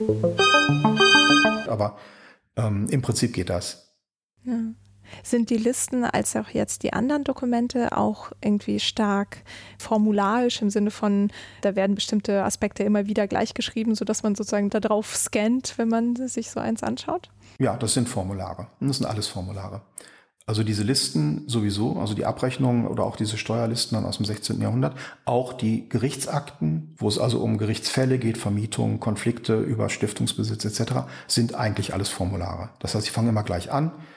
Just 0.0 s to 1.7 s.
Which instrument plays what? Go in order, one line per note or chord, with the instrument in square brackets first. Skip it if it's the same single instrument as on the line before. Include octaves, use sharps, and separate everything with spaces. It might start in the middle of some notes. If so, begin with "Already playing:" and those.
Already playing: [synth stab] A3
A2
F3
[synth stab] G4 [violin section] D#6 G6
[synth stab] D4
D3
A3
[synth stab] G4 [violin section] D#6 G6
[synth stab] D4
D3
A3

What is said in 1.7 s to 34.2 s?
Aber ähm, im Prinzip geht das. Ja. Sind die Listen als auch jetzt die anderen Dokumente auch irgendwie stark formularisch im Sinne von, da werden bestimmte Aspekte immer wieder gleich geschrieben, sodass man sozusagen da drauf scannt, wenn man sich so eins anschaut? Ja, das sind Formulare. Das sind alles Formulare. Also diese Listen sowieso, also die Abrechnungen oder auch diese Steuerlisten dann aus dem 16. Jahrhundert, auch die Gerichtsakten, wo es also um Gerichtsfälle geht, Vermietungen, Konflikte über Stiftungsbesitz etc., sind eigentlich alles Formulare. Das heißt, sie fangen immer gleich an,